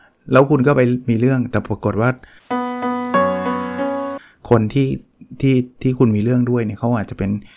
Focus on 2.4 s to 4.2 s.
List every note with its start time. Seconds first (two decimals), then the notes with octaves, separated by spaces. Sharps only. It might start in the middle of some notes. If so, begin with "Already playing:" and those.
2.51 B3
2.82 B3
3.14 F#2 C#5
3.45 B3
3.78 C#4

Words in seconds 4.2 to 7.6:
คนที่ที่ที่คุณมีเรื่องด้วยเนี่ยเขาอาจจะเป็น